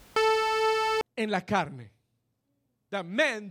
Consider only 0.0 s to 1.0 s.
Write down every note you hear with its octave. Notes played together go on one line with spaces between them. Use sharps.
A4